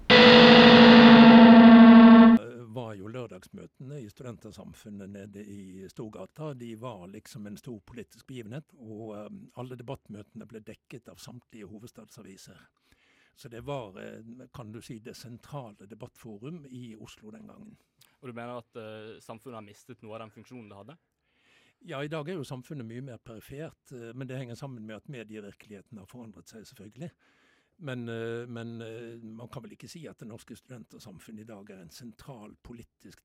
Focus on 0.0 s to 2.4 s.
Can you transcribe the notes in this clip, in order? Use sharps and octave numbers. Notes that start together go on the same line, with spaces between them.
A3 A#3 B4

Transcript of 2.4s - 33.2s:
var jo lørdagsmøtene i Studentersamfunnet nede i Storgata de var liksom en stor politisk begivenhet. Og eh, alle debattmøtene ble dekket av samtlige hovedstadsaviser. Så det var eh, kan du si, det sentrale debattforum i Oslo den gangen. Og du mener at uh, samfunnet har mistet noe av den funksjonen det hadde? Ja, i dag er jo samfunnet mye mer perifert, eh, men det henger sammen med at medievirkeligheten har forandret seg, selvfølgelig. Men, men man kan vel ikke si at det norske studentersamfunnet i dag er en sentral politisk